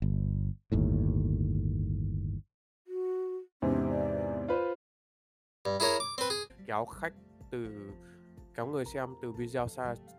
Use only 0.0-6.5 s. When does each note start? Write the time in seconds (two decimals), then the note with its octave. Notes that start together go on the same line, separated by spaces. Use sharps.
0.02 G1
0.72 G1 D#2 A2
2.87 F#4
3.62 E2 G#2 C3 C#4
3.89 D5
4.48 F4 B4 C5
5.65 G2
5.80 E4 G#4 A#4 C#5
6.00 D6
6.18 C4 B4
6.30 G#4